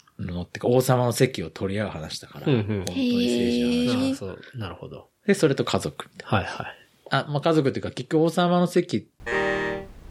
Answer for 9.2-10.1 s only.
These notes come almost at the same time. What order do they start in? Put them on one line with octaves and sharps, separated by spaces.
A#2 G3 D#3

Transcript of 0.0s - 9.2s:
のってか、王様の席を取り合う話だから、うんうん本当に政治の話。そう。なるほど。で、それと家族みたいはいはい。な。あ、まあ家族っていうか、結局王様の席っ